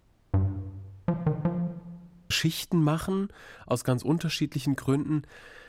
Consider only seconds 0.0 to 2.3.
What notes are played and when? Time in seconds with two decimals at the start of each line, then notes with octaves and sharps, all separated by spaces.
0.34 G2
1.08 F3
1.26 D#3
1.45 F3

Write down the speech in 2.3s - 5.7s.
Schichten machen, aus ganz unterschiedlichen Gründen,